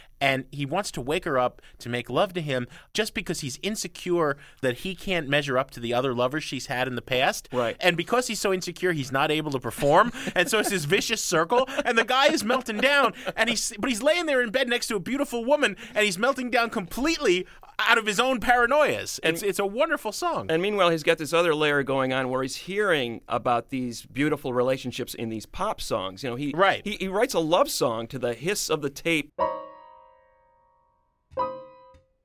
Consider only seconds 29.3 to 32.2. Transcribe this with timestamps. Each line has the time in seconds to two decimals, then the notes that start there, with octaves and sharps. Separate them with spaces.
29.38 C5 C#5 D#5 A#5 B5 C#6
31.37 C5 B5 D#6